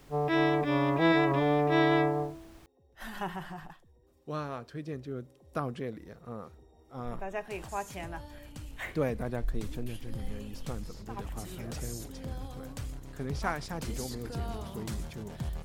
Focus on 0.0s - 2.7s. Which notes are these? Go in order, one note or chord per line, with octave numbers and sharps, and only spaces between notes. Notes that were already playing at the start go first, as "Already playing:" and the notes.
D3
D3 E4
C#3 D4
E3 E4
D3
C#3
D4
D3
E4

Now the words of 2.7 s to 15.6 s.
哈哈哈哇，推荐就到这里，嗯啊，大家可以花钱了。对，大家可以真的这里面一算，怎么都得花三千五千，对，可能下下几周没有节目，所以就